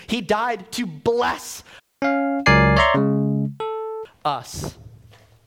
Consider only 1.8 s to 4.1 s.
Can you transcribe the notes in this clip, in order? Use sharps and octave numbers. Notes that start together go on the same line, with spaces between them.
C#4 F5
C#2 F#3 A#4 D5 G#5 C7
C#5 D5 E5 A#5 C6 C#6
C#3 G#3
A4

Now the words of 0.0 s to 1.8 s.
He died to bless